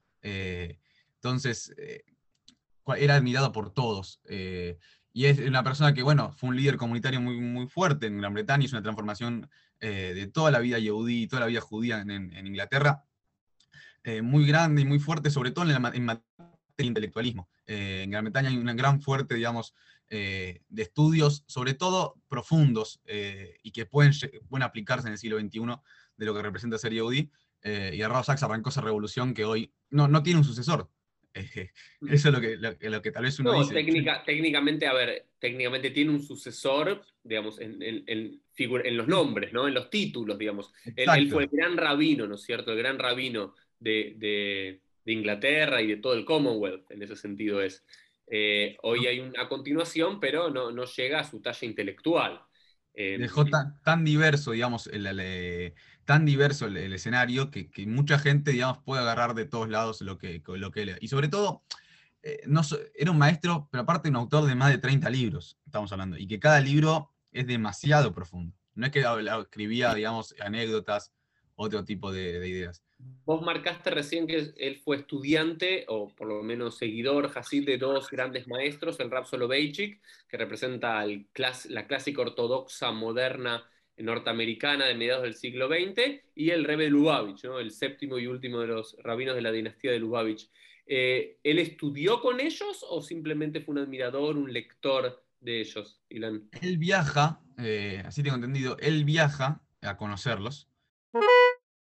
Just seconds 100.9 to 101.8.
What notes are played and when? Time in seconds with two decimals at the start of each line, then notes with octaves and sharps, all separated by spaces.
101.15 A#3
101.21 G#4
101.27 B4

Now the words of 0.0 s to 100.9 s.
Eh, entonces, eh, era admirado por todos. Eh, y es una persona que, bueno, fue un líder comunitario muy, muy fuerte en Gran Bretaña, hizo una transformación de toda la vida yehudí, toda la vida judía en, Inglaterra, muy grande y muy fuerte, sobre todo en, en materia de intelectualismo. en Gran Bretaña hay una gran fuerte, digamos, de estudios, sobre todo profundos, y que pueden, pueden aplicarse en el siglo XXI de lo que representa ser yehudí, y Arrao Sachs arrancó esa revolución que hoy no, no tiene un sucesor. Eh, eso es lo que, lo, que tal vez uno dice. técnicamente, a ver, técnicamente tiene un sucesor, digamos, en, en, en, los nombres, ¿no? En los títulos, digamos. Él, fue el gran rabino, ¿no es cierto? El gran rabino de, de, Inglaterra y de todo el Commonwealth, en ese sentido es. Eh, hoy hay una continuación, pero no, no llega a su talla intelectual. Eh, Dejó tan, diverso, digamos, el, tan diverso el, escenario que, mucha gente, digamos, puede agarrar de todos lados lo que, lo que Y sobre todo, eh, no, era un maestro, pero aparte un autor de más de 30 libros, estamos hablando, y que cada libro es demasiado profundo. No es que escribía, digamos, anécdotas, otro tipo de, ideas. Vos marcaste recién que él fue estudiante, o por lo menos seguidor, Hasid, de dos grandes maestros, el Rab Soloveitchik, que representa la clásica ortodoxa moderna norteamericana de mediados del siglo XX, y el Rebbe Lubavitch, el séptimo y último de los rabinos de la dinastía de Lubavitch. Eh, ¿Él estudió con ellos o simplemente fue un admirador, un lector de ellos, Ilan? Él viaja, eh, así tengo entendido, él viaja a conocerlos